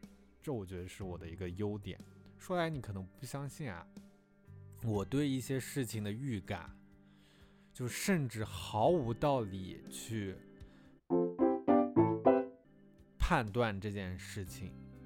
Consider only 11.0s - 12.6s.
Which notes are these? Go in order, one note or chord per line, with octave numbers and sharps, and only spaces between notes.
F3 C4 F4 A4
C4 E4 G4
B3 D4 G4 D5 F5
A2 E3 A3 E4 A4
C4 G4 B4 E5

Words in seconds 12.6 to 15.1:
判断这件事情，